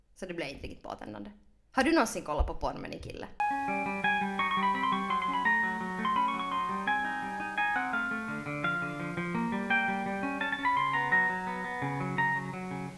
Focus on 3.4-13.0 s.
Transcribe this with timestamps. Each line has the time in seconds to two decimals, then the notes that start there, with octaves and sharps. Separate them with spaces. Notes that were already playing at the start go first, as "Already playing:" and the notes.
Already playing: G#5
3.51 C#4
3.68 G3
3.86 G3
4.04 G3 G#5
4.21 G3
4.39 D#4 C#6
4.51 C#6
4.57 G3
4.63 B5
4.74 C4 B5
4.83 C6
4.92 G3 C#6
5.10 F#3 C6
5.22 C6
5.28 C#4
5.34 B5
5.45 A3 A#5
5.63 F#3
5.80 F#3
5.99 A3
6.05 C6
6.16 C#4 B5
6.28 C#6
6.34 F#3
6.39 C#6
6.51 D#4 C6
6.69 G3
6.87 C4 G#5
7.05 D#4
7.22 G3
7.40 D#4
7.58 D#4 G#5
7.76 C4 F#5
7.93 A3 F5
8.11 A3
8.28 D3
8.46 D3
8.64 F3 F5
8.82 D3
9.00 F3
9.17 F3
9.35 A#3
9.52 G3
9.70 A#3 G5
9.88 G3
10.06 G3
10.23 C#4
10.41 C#4 A5
10.52 A5
10.59 C#4
10.65 B5
10.76 C#3 C6
10.93 B3 A#5
11.12 F#3 A#5
11.29 F#3
11.47 B3
11.64 B3
11.82 C#3
12.00 F#3
12.18 C#3 A#5
12.35 F#3
12.53 F#3
12.71 C#3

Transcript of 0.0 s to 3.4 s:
Så det blev inte riktigt påtändande. Har du någonsin kollat på porr med din kille?